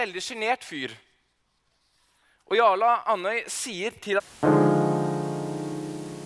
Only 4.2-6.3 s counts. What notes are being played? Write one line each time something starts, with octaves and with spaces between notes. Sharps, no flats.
D3 D#3 F3 G#3 D#4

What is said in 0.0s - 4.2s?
veldig sjenert fyr. Og Jarla Andøy sier til